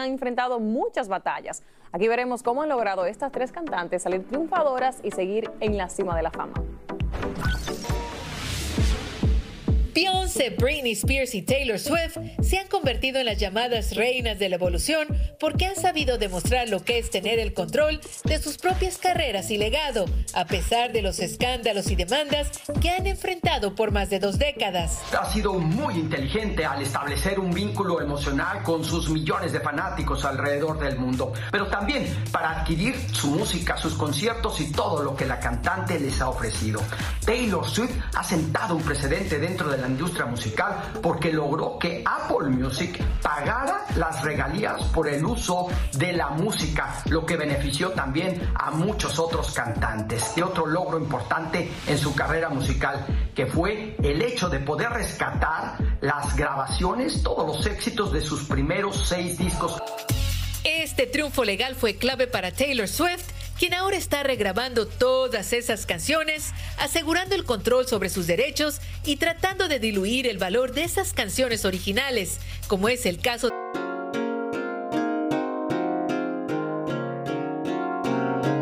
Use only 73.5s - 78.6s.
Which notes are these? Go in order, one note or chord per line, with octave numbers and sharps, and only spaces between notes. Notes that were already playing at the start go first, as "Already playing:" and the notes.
Already playing: A#3 F#4 C5
F#3 C#4 F4 G#4
A#3 C#4 G#4
G#3 C4 F4
A#3 D#4 G#4
C4 D#4 F#4
F3 G#3 C4 F#4
C4 F4 G#4
D#3 G#3 C4 F4
C#3 F3 A#3 C#4
D#3 F#3 C#4 G#4
F#3 C#4 F4
C3 F#3 A#3 C#4
C#3 G#3 D#4 G#4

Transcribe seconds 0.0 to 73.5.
han enfrentado muchas batallas. Aquí veremos cómo han logrado estas tres cantantes salir triunfadoras y seguir en la cima de la fama. Beyoncé, Britney Spears y Taylor Swift se han convertido en las llamadas reinas de la evolución porque han sabido demostrar lo que es tener el control de sus propias carreras y legado, a pesar de los escándalos y demandas que han enfrentado por más de dos décadas. Ha sido muy inteligente al establecer un vínculo emocional con sus millones de fanáticos alrededor del mundo, pero también para adquirir su música, sus conciertos y todo lo que la cantante les ha ofrecido. Taylor Swift ha sentado un precedente dentro de la industria musical porque logró que Apple Music pagara las regalías por el uso de la música, lo que benefició también a muchos otros cantantes. Y otro logro importante en su carrera musical, que fue el hecho de poder rescatar las grabaciones, todos los éxitos de sus primeros seis discos. Este triunfo legal fue clave para Taylor Swift, quien ahora está regrabando todas esas canciones, asegurando el control sobre sus derechos y tratando de diluir el valor de esas canciones originales, como es el caso